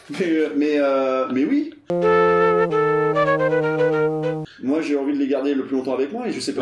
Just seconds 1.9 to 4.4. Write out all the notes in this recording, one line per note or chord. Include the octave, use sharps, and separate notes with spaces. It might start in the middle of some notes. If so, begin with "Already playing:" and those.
Already playing: F3
A4
D#3 A4
D5
C#5
C5
B4
A#4
B4
A#4
B4